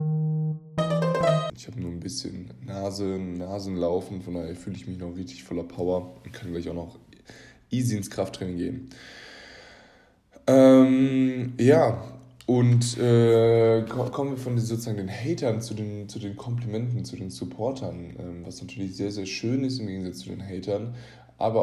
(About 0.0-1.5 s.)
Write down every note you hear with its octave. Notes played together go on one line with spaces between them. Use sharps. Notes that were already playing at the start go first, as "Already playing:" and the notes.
Already playing: D#3
E3 D#5
D5
C5
C5
E3 E5
D#3 D#5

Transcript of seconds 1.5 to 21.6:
ich habe nur ein bisschen Nase, Nasenlaufen. Von daher fühle ich mich noch richtig voller Power und kann gleich auch noch easy ins Krafttraining gehen. Ähm, ja, und äh, kommen wir von sozusagen den Hatern zu den, zu den Komplimenten, zu den Supportern, ähm, was natürlich sehr, sehr schön ist im Gegensatz zu den Hatern. Aber